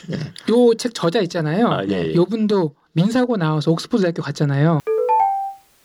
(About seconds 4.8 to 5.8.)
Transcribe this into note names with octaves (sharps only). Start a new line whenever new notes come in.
A4
B4
A5
G5